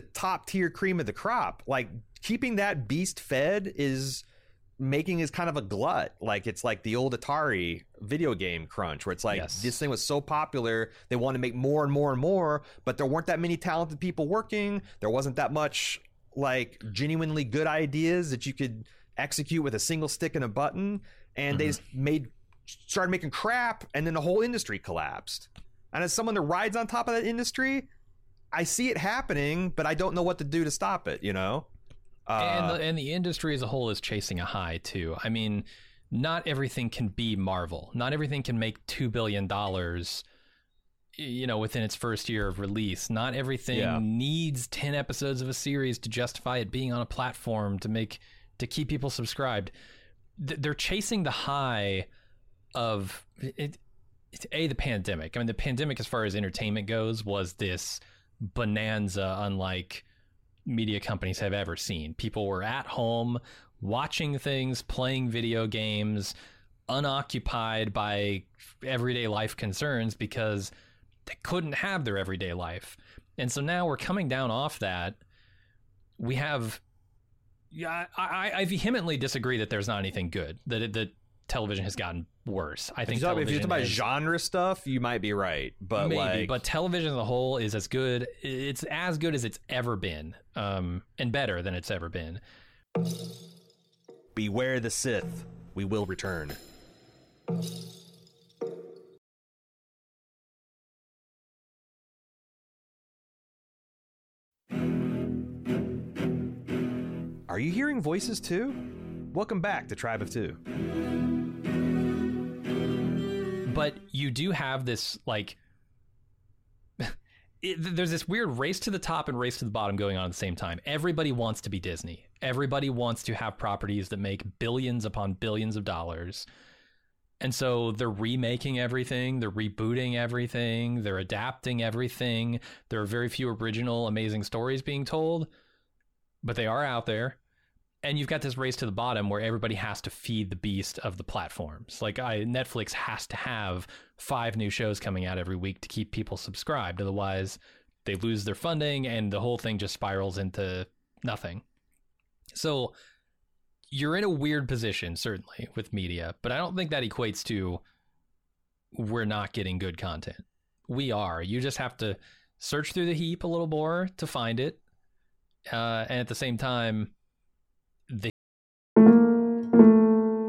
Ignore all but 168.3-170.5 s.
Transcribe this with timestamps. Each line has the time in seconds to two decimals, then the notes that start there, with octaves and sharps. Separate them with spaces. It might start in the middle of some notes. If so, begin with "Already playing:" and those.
168.96 A3
169.06 A#3
169.73 A#3
169.79 A3